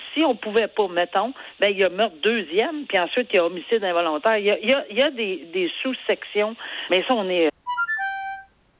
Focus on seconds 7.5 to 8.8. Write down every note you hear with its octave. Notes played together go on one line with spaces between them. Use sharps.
B5
F6
A6
G5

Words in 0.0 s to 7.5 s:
si on pouvait pas, mettons, ben il y a meurtre deuxième, puis ensuite il y a homicide involontaire. Il y a, y a, y a des, des sous-sections, mais ça, on n'est